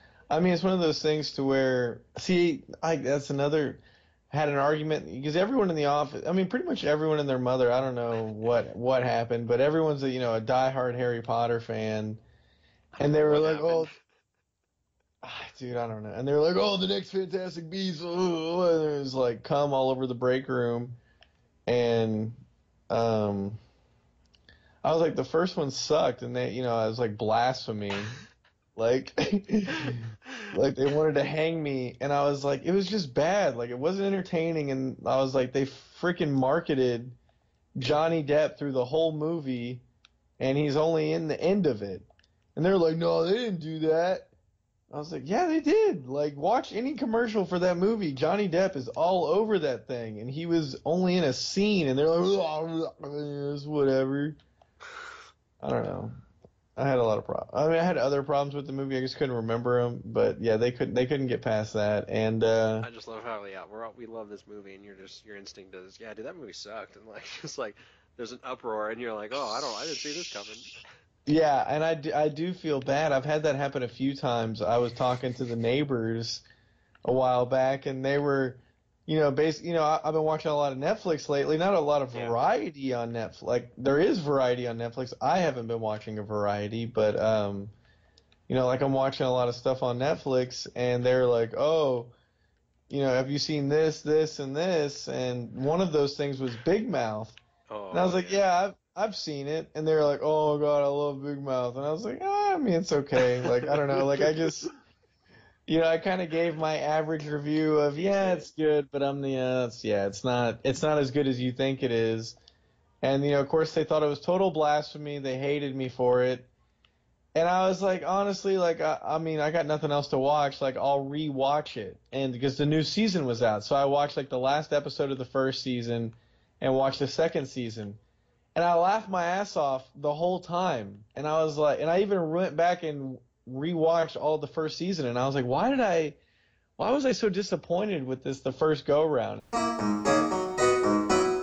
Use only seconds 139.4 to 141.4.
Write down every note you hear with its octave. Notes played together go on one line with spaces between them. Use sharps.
A#3 E4
G#2
D#3 A#3 C#4 G#4
F#3
B3 F#4 B4 D#5
G#2
F#3 B3 E4 B4